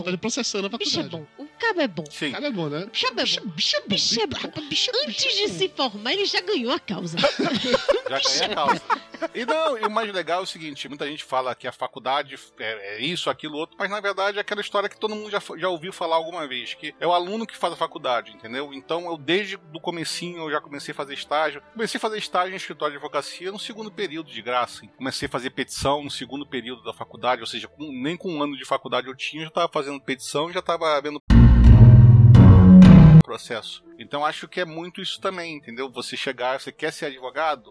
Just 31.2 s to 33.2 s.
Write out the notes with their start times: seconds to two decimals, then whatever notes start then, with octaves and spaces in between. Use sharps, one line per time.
31.30 A#1
31.64 G#2 B2
32.34 F#2
32.82 D#3 E3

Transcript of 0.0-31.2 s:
faculdade processando a Bicho é faculdade. bom. O cabo é bom. Sim. Cara é bom, né? O cabo é bom. Bicho é bom. Bicho é bom. Antes de se formar, ele já ganhou a causa. Já ganhei a causa. E não, e o mais legal é o seguinte: muita gente fala que a faculdade é, é isso, aquilo, outro, mas na verdade é aquela história que todo mundo já, já ouviu falar alguma vez, que é o aluno que faz a faculdade, entendeu? Então eu, desde o comecinho, eu já comecei a fazer estágio. Comecei a fazer estágio em escritório de advocacia no segundo período de graça. Comecei a fazer petição no segundo período da faculdade, ou seja, com- nem com um ano de faculdade eu tinha, eu já estava fazendo petição e já estava vendo o